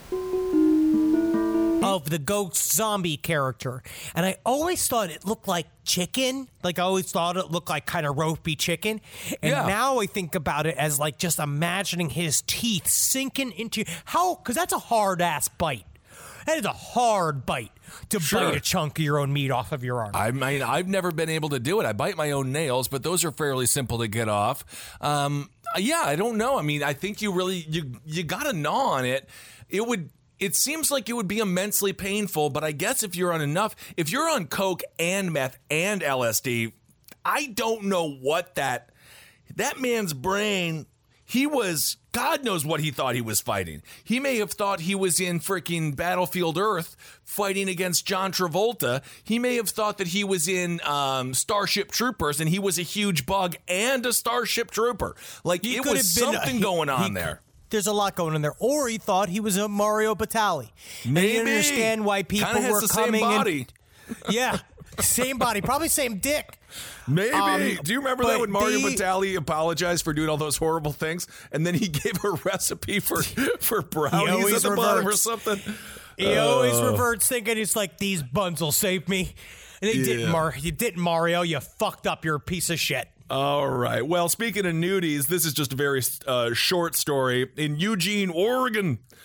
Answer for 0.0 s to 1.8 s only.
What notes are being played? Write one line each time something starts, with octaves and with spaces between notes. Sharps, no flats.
F#4
F#4
D#4
D#4
A3
E4
A3
E4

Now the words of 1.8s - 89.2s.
of the ghost zombie character. And I always thought it looked like chicken. Like I always thought it looked like kind of ropey chicken. And Yeah. now I think about it as like just imagining his teeth sinking into how because that's a hard ass bite. That is a hard bite to Sure. bite a chunk of your own meat off of your arm. I mean, I've never been able to do it. I bite my own nails, but those are fairly simple to get off. Um, yeah, I don't know. I mean, I think you really you you got to gnaw on it. It would. It seems like it would be immensely painful, but I guess if you're on enough, if you're on coke and meth and LSD, I don't know what that that man's brain. He was God knows what he thought he was fighting. He may have thought he was in freaking Battlefield Earth fighting against John Travolta. He may have thought that he was in um, Starship Troopers and he was a huge bug and a Starship Trooper. Like He it was something he- going on he- there. there's a lot going on there. Or he thought he was a Mario Batali. And he didn't Maybe. understand why people were coming. and- yeah, same body, probably same dick. Maybe. Um, Do you remember that when Mario the- Batali apologized for doing all those horrible things, and then he gave a recipe for for brownies at the bottom or something? He always reverts thinking it's like these buns will save me. And they Yeah. didn't, Mar- you didn't, Mario. You fucked up. You're a piece of shit. All right. Well, speaking of nudies, this is just a very uh, short story in Eugene, Oregon.